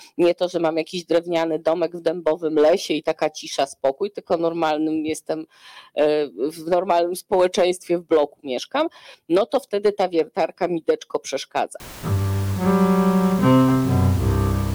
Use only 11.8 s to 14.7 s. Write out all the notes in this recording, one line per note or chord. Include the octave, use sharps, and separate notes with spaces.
G2
F#3 G3
C3 C4
F#2 B2
C2 G2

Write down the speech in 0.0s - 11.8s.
nie to, że mam jakiś drewniany domek w dębowym lesie i taka cisza, spokój, tylko normalnym jestem, e, w normalnym społeczeństwie w bloku mieszkam, no to wtedy ta wiertarka mideczko przeszkadza.